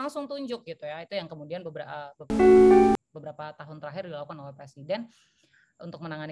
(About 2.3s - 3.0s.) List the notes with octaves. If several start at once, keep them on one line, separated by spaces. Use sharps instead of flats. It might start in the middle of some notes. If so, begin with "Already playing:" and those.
Already playing: A3 C#4 A4
F#4 F#5
G4 G5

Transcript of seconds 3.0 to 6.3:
beberapa tahun terakhir dilakukan oleh presiden untuk menangani